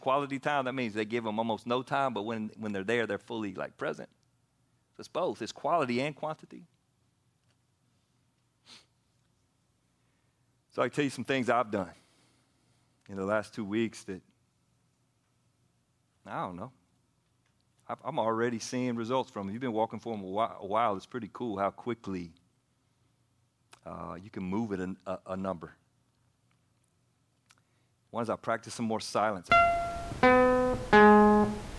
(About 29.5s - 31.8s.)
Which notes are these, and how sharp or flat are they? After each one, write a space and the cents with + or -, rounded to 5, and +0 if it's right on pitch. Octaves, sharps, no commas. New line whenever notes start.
F5 -30
B3 +35
G#3 +15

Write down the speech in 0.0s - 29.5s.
quality time. That means they give them almost no time, but when, when they're there, they're fully like present. So it's both, it's quality and quantity. So I tell you some things I've done in the last two weeks that, I don't know. I'm already seeing results from them. You've been walking for them a while. It's pretty cool how quickly uh, you can move it a, a number. One is I practice some more silence.